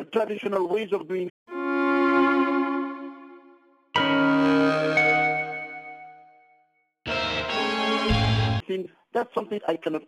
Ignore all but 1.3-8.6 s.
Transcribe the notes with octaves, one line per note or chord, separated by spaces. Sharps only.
C#4 F4
D#3 C#4 A#4 B5
F#5
D#2 A#4 C5 E5
G#3 A3 C#4 C#5 G5 G#5 C6
F#2 A2 F5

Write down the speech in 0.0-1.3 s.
traditional ways of doing